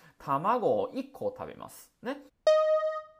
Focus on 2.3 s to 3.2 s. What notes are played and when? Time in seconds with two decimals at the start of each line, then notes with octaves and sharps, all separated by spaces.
2.47 D#5